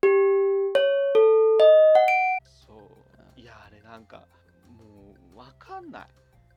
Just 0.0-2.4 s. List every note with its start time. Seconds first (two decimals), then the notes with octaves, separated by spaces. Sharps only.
0.03 G4
0.75 C#5
1.15 A4
1.60 D#5
1.95 F#5
2.08 D7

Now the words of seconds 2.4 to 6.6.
そう。うん。いやあれなんかもう分かんない。